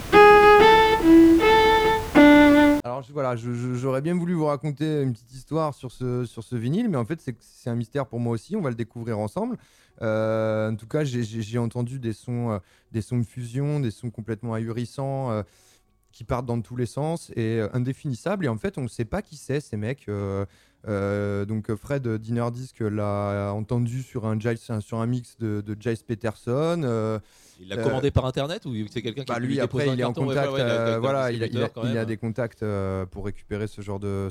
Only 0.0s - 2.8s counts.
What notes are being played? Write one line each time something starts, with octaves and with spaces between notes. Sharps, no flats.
G#4
A4
E4
A4
D4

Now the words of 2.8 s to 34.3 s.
Alors je- voilà, j'aurais bien voulu vous raconter une petite histoire sur ce, sur ce vinyle, mais en fait c'est un mystère pour moi aussi, on va le découvrir ensemble. Euh, en tout cas, j'ai entendu des sons, euh, des sons de fusion, des sons complètement ahurissants, euh, qui partent dans tous les sens et euh, indéfinissables. Et en fait, on ne sait pas qui c'est ces mecs. euh, euh, donc Fred Dinner Disc l'a entendu sur un, Giles, sur un mix de, de Peterson. Euh, Il l'a Euh, commandé par internet ou c'est quelqu'un qui bah lui après il est en contact, euh, voilà, il a, des contacts euh, pour récupérer ce genre de